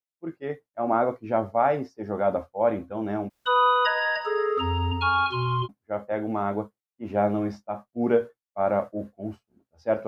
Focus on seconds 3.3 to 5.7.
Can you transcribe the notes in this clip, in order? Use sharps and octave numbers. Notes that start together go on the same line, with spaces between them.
B4 B5 D#6
D#5 A#5 G#6
G#4 A4
F2 A#5
G#5 C#6 F6
B2 C6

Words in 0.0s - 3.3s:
porque é uma água que já vai ser jogada fora, então né,